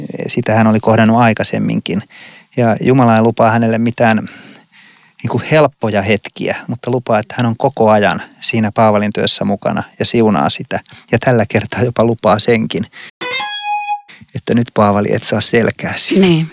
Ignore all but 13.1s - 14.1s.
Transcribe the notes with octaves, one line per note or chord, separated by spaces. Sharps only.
B4
C5
G#5